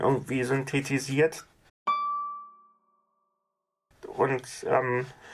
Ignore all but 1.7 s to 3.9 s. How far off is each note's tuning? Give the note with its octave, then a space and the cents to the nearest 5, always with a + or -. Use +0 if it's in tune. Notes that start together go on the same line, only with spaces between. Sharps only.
D6 -15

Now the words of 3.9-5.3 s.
und ähm,